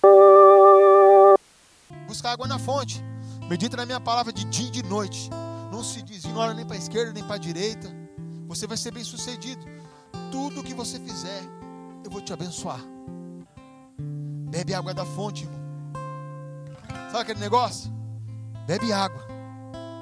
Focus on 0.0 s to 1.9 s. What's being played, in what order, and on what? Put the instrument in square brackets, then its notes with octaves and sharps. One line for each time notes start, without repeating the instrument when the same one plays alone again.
[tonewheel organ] G4 D5